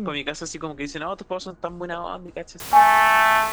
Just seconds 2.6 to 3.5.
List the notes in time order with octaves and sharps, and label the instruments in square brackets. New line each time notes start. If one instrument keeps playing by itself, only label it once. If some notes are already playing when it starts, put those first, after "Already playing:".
[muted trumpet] A3 [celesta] G#5